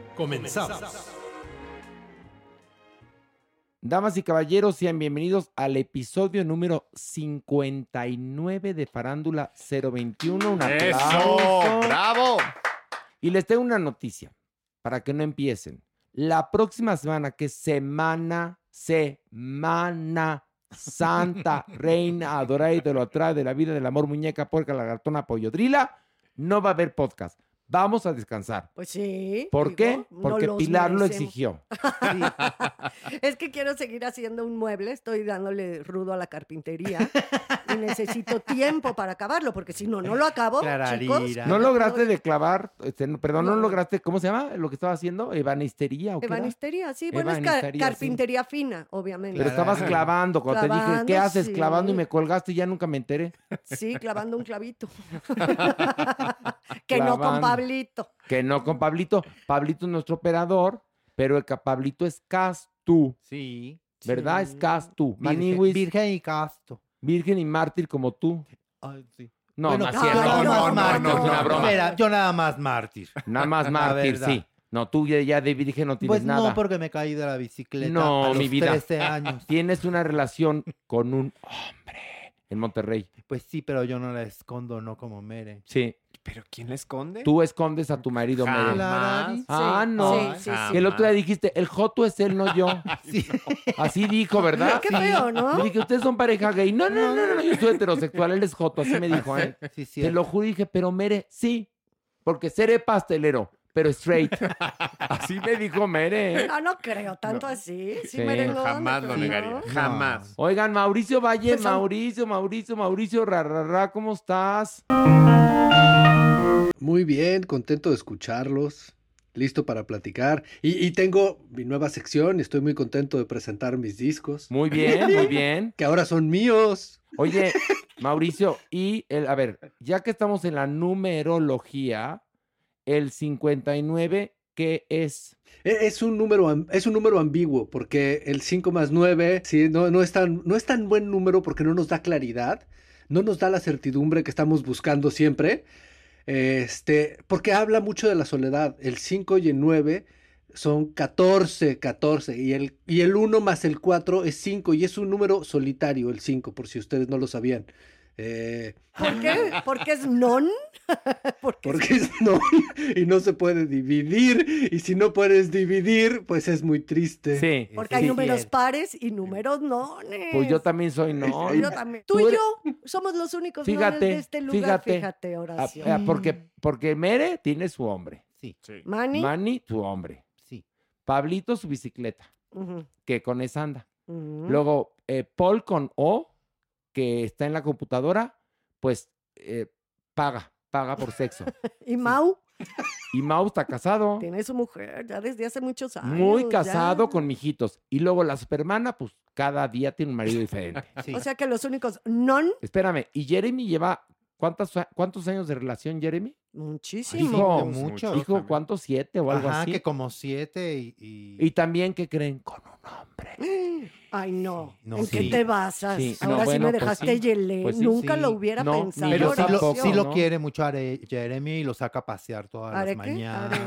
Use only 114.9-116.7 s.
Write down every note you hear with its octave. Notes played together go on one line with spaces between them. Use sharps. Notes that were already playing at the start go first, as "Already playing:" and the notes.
Already playing: C4 D#5
D#3
A#3
D4
D#3 F5
D#3
D#5
A#3
F3